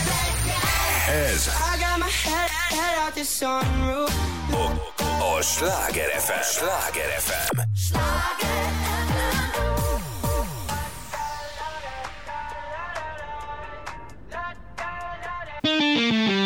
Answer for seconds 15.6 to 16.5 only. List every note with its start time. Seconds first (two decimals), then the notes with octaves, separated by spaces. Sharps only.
15.65 D#4
15.80 D4
15.96 A#3
16.11 A3
16.26 G3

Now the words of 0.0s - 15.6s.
Ez I got my head, head out the sunroof. a Sláger FM. Sláger FM.